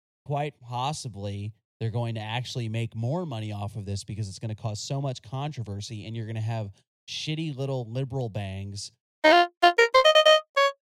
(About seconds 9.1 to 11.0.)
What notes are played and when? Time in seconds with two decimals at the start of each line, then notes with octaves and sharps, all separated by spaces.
9.24 D#4
9.32 F4
9.63 F4
9.78 A#4
9.94 C5
10.05 D#5
10.15 D#5
10.26 D#5
10.57 C#5